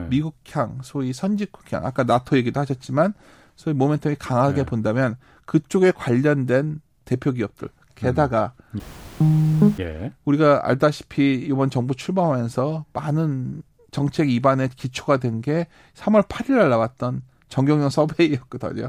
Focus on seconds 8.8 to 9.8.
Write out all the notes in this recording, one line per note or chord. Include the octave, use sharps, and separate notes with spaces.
D#3
G#3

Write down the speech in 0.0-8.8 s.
미국향, 소위 선진국향, 아까 나토 얘기도 하셨지만 소위 모멘텀이 강하게 예. 본다면 그쪽에 관련된 대표 기업들 게다가 음.